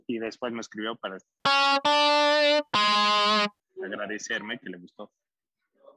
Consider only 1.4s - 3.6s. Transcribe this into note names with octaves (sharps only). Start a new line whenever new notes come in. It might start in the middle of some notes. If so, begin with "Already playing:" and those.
C#4
D4
G#3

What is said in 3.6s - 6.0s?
agradecerme que le gustó.